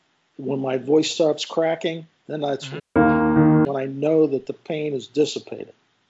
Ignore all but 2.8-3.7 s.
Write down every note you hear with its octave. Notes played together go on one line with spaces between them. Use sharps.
D#2 A#3
D#3